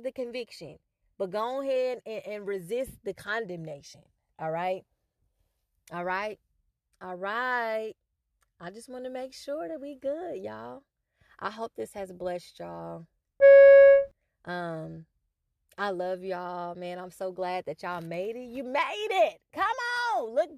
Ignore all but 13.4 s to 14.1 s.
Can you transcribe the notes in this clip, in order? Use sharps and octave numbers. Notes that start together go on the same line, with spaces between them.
C#5